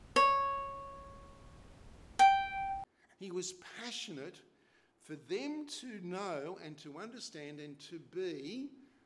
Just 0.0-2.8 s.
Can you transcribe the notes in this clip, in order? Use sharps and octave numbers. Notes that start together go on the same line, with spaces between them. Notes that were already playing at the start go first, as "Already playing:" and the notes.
C#5
G5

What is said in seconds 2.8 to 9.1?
He was passionate for them to know and to understand and to be,